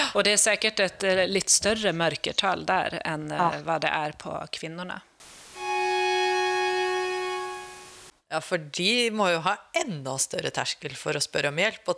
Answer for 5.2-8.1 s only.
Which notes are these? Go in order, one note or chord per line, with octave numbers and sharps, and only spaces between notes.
F#4 G#5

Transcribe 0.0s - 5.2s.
Och det är säkert ett eh, lite större mörkertal där än ja. vad det är på kvinnorna.